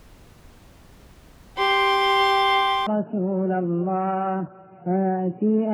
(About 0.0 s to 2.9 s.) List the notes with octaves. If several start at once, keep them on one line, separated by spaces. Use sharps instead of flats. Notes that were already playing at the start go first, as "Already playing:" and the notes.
G4 C6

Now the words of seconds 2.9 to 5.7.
رسول الله فيأتي